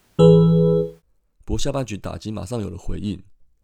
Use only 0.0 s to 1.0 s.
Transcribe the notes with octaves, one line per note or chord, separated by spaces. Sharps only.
A1 E3 G#4 B4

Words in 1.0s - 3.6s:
不过下半局打击马上有了回应，